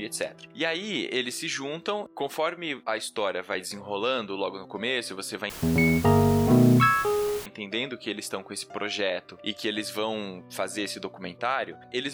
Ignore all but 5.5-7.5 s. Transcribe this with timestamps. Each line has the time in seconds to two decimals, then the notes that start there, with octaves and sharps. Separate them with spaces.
5.63 E2
5.76 E2 C#7
6.04 G1 A#3 G#4 E5 A#5
6.47 B2 D#3 A3 B3
6.80 C#6 E6 G#6
7.05 G#4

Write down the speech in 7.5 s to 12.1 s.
entendendo que eles estão com esse projeto e que eles vão fazer esse documentário, eles